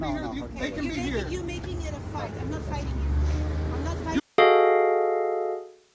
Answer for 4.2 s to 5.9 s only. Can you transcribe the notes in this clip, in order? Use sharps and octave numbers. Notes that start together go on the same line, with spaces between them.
F#4 G#4 A4 D#5 F5